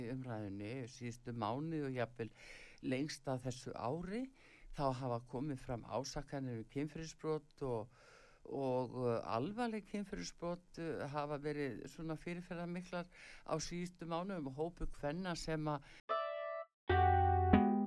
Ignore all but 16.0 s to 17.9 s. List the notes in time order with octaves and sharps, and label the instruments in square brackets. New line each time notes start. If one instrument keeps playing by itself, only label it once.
[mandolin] D5 E5
[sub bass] F2 [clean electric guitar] F#4 F#5 [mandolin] G4
[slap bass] G#3 B3